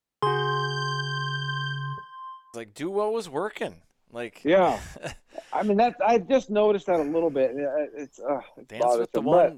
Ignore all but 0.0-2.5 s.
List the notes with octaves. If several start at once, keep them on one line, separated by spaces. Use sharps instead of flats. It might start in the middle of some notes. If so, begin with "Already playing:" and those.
C#3 F#4 G#4 C6 G6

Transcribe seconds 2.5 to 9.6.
Like, do what was working. Like, Yeah, I mean that. I just noticed that a little bit. It's, uh, it's dance with the one.